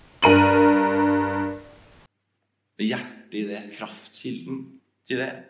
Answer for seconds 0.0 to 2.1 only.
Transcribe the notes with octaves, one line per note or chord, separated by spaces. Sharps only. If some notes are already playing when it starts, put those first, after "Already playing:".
G2 A#4 D#7 F#7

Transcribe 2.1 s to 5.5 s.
Med hjertet i det, kraftkilden til det,